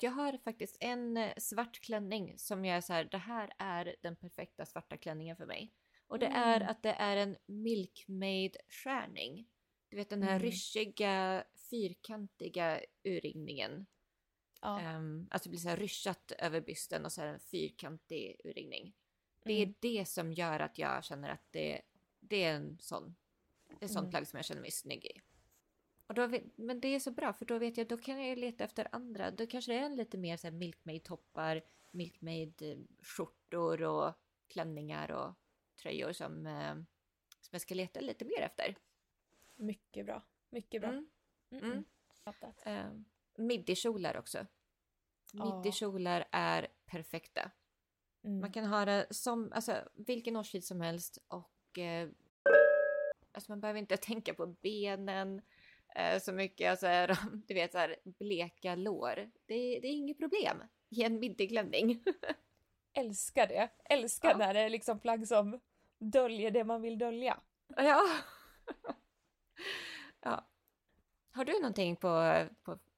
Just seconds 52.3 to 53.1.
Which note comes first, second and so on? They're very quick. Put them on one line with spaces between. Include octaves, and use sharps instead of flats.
C#5 A#4 D5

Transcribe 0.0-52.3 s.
jag har faktiskt en eh, svart klänning som jag är så här, det här är den perfekta svarta klänningen för mig. Och det Mm. är att det är en milkmaid-skärning. Du vet den här Mm. ryschiga, fyrkantiga urringningen. Ja. Um, alltså det blir så här ryschat över bysten och så en fyrkantig urringning. Det är Mm. det som gör att jag känner att det, det är en sån, det är en sån Mm. plagg som jag känner mig snygg i. Och då men det är så bra för då vet jag, då kan jag leta efter andra. Då kanske det är en lite mer så här milkmaid-toppar, milkmaid-skjortor och klänningar och tröjor som, eh, som jag ska leta lite mer efter. Mycket bra. Mycket bra. Mm. Mm. Eh, Midjekjolar också. Midjekjolar är perfekta. Mm. Man kan ha det som alltså, vilken årstid som helst och eh,